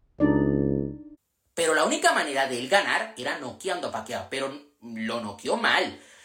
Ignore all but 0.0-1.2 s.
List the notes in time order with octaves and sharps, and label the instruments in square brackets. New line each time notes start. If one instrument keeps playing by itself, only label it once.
[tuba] C#2 [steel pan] D4 D#4 D5